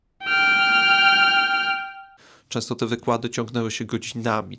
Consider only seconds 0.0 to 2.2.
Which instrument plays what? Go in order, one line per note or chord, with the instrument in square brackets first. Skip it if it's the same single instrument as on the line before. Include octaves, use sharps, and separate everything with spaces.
[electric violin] G5 F6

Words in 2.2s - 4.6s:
Często te wykłady ciągnęły się godzinami.